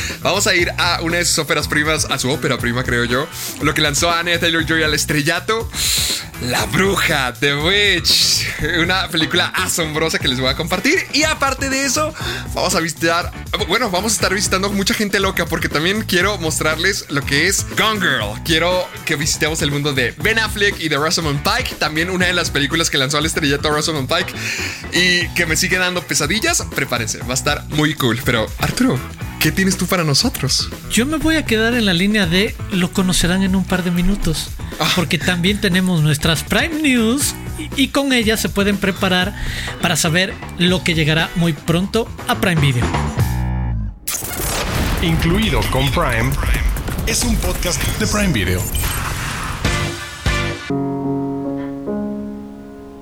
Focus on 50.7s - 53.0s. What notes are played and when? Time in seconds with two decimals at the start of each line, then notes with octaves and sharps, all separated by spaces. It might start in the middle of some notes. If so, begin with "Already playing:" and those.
Already playing: C#3 F#3
51.04 C#3
51.45 C#4
51.87 G#3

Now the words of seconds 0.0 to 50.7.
Vamos a ir a una de sus óperas primas, a su ópera prima, creo yo, lo que lanzó a Anya Taylor-Joy al estrellato. La Bruja, The Witch, una película asombrosa que les voy a compartir. Y aparte de eso, vamos a visitar, bueno, vamos a estar visitando mucha gente loca porque también quiero mostrarles lo que es Gone Girl. Quiero que visitemos el mundo de Ben Affleck y de Rosamund Pike, también una de las películas que lanzó al estrellato Rosamund Pike y que me sigue dando pesadillas. Prepárense, va a estar muy cool. Pero Arturo, ¿qué tienes tú para nosotros? Yo me voy a quedar en la línea de lo conocerán en un par de minutos. Ah. Porque también tenemos nuestras Prime News y, y con ellas se pueden preparar para saber lo que llegará muy pronto a Prime Video. Incluido con Prime, es un podcast de Prime Video.